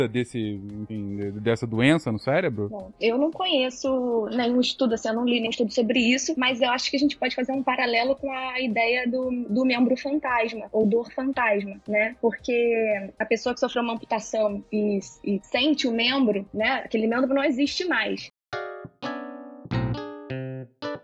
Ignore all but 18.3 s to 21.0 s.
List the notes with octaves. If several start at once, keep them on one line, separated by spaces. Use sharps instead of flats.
F#4 G#4 D5 D#5 F5 F#5
B3 C#4 D4 D5 E5 G#5
B1 A2 C4 A#5
D4 G#4
C3
D4 A4 B4 D5